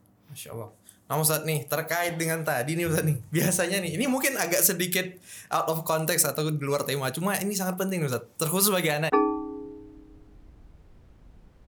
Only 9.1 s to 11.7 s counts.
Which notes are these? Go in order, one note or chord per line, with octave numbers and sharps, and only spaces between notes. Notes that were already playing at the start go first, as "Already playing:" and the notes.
C#4 D#4 G#4 A5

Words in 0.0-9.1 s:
Masya Allah. Nah Ustaz nih terkait dengan tadi nih Ustaz nih biasanya nih ini mungkin agak sedikit out of context atau di luar tema cuma ini sangat penting Ustaz terkhusus bagi anda